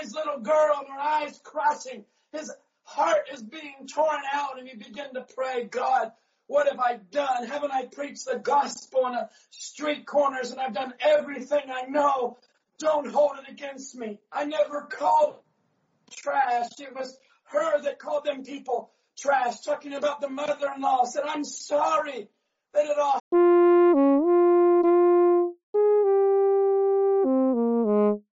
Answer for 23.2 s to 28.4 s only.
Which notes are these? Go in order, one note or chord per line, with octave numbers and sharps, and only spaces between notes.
F4
C#4
F4
F4
G#4
G4
C4
A#3
G#3